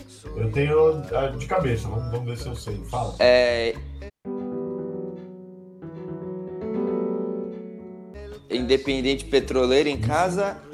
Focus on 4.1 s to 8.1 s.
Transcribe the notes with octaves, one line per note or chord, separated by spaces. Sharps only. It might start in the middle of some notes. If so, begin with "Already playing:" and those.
G3 B3
G3 B3
E3 G3
F#3
E3
F#3
E3
F#3
E3
F#3
F#3
F#3 A3
G3 B3
F#3 A3
F#3